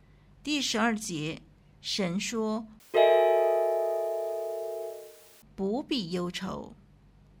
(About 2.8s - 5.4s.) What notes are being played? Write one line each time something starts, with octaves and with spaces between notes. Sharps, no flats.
F#4 A4 A#4 D#5 E5 G#5